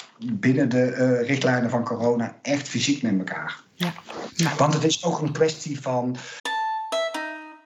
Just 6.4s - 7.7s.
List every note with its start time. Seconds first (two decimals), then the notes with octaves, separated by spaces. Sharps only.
6.45 A5
6.92 E5
7.14 D#4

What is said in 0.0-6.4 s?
binnen de uh, richtlijnen van corona echt fysiek met elkaar. Ja. Nou. Want het is ook een kwestie van